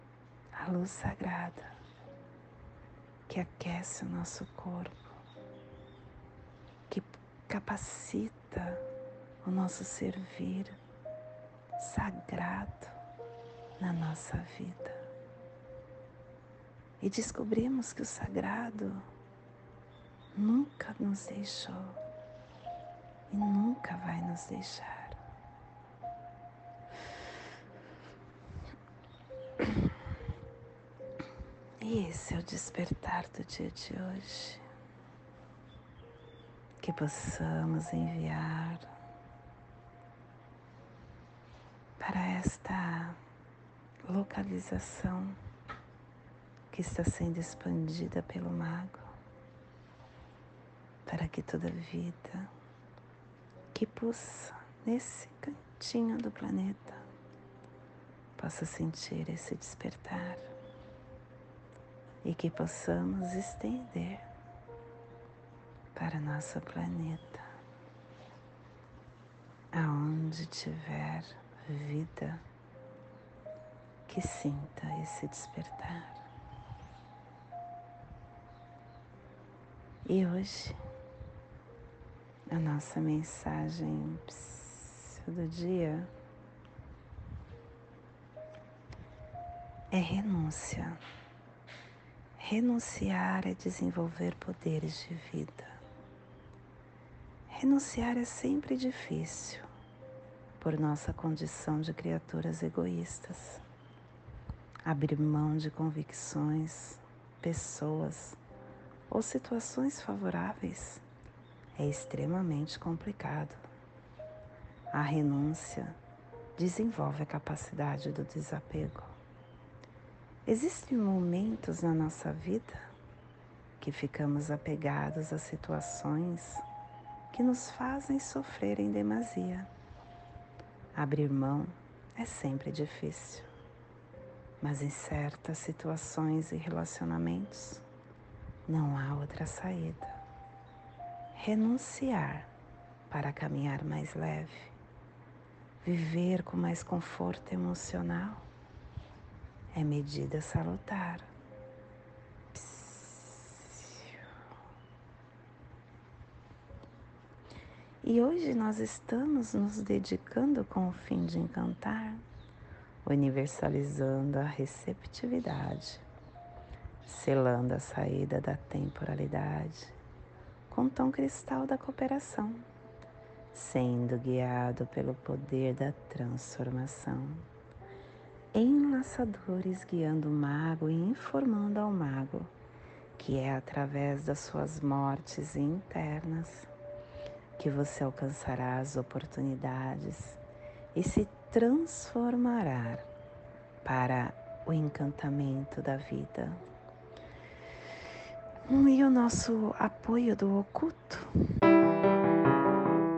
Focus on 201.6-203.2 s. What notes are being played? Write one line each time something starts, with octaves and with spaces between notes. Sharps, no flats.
G3 E4
E3
G3
E3
C#3
G3
E3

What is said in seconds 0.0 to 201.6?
a luz sagrada que aquece o nosso corpo, que capacita o nosso servir sagrado na nossa vida. E descobrimos que o sagrado nunca nos deixou e nunca vai nos deixar. E esse é o despertar do dia de hoje. Que possamos enviar para esta localização que está sendo expandida pelo mago, para que toda vida que pulsa nesse cantinho do planeta possa sentir esse despertar e que possamos estender para nosso planeta, aonde tiver vida, que sinta esse despertar. E hoje, a nossa mensagem do dia é renúncia. Renunciar é desenvolver poderes de vida. Renunciar é sempre difícil, por nossa condição de criaturas egoístas. Abrir mão de convicções, pessoas ou situações favoráveis é extremamente complicado. A renúncia desenvolve a capacidade do desapego. Existem momentos na nossa vida que ficamos apegados a situações que nos fazem sofrer em demasia. Abrir mão é sempre difícil, mas em certas situações e relacionamentos não há outra saída. Renunciar para caminhar mais leve, viver com mais conforto emocional é medida salutar. E hoje nós estamos nos dedicando com o fim de encantar, universalizando a receptividade, selando a saída da temporalidade com tom cristal da cooperação, sendo guiado pelo poder da transformação enlaçadores guiando o mago e informando ao mago que é através das suas mortes internas que você alcançará as oportunidades e se transformará para o encantamento da vida. E o nosso apoio do oculto